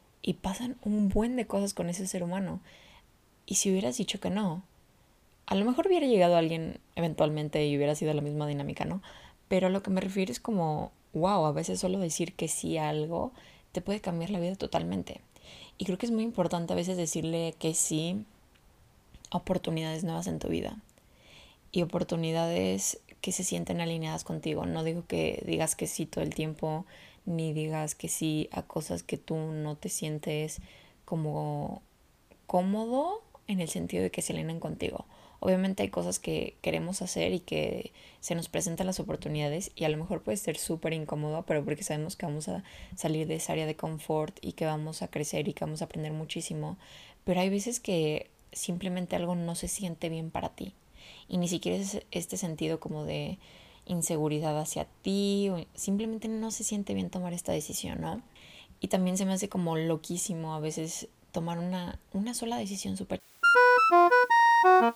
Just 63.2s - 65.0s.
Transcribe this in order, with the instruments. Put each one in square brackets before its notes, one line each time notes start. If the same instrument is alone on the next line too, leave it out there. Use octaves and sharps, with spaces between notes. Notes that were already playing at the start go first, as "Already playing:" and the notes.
[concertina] F6
B4
E6
F4
B4
A#5
F#4
A#3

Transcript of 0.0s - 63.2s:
y pasan un buen de cosas con ese ser humano. Y si hubieras dicho que no, a lo mejor hubiera llegado alguien eventualmente y hubiera sido la misma dinámica, ¿no? Pero a lo que me refiero es como, wow, a veces solo decir que sí a algo te puede cambiar la vida totalmente. Y creo que es muy importante a veces decirle que sí a oportunidades nuevas en tu vida. Y oportunidades que se sienten alineadas contigo. No digo que digas que sí todo el tiempo, ni digas que sí a cosas que tú no te sientes como cómodo en el sentido de que se alinean contigo. Obviamente hay cosas que queremos hacer y que se nos presentan las oportunidades y a lo mejor puede ser súper incómodo, pero porque sabemos que vamos a salir de esa área de confort y que vamos a crecer y que vamos a aprender muchísimo. Pero hay veces que simplemente algo no se siente bien para ti y ni siquiera es este sentido como de inseguridad hacia ti, o simplemente no se siente bien tomar esta decisión, ¿no? Y también se me hace como loquísimo a veces tomar una, una sola decisión súper